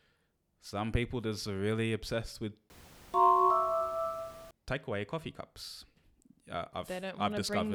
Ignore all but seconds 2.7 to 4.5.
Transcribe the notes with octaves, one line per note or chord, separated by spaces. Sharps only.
F#4 F5 A#5 C6 C#6
E5 D6 E6